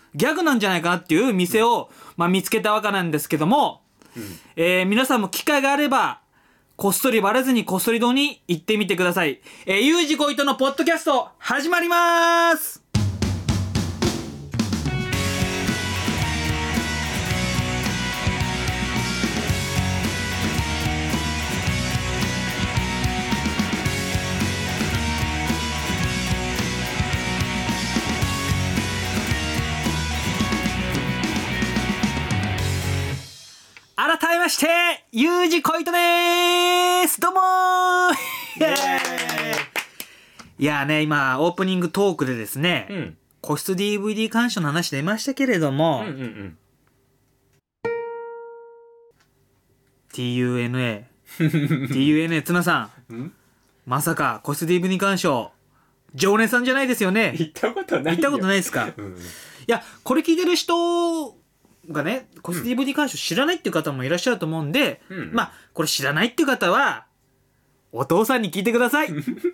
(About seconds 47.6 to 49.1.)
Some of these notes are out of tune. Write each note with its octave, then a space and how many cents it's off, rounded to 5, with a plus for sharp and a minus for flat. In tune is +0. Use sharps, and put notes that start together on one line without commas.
A#4 +5